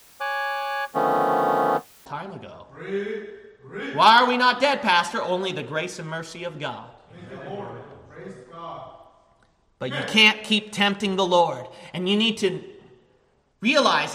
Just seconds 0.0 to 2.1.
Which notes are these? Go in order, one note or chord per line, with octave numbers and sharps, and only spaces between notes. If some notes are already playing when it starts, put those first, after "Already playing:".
C#5 G#5 D6 F#6
D3 D#3 F3 A3 B3 C#4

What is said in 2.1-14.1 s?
time ago. Why are we not dead, Pastor? Only the grace and mercy of God. But you can't keep tempting the Lord. And you need to realize,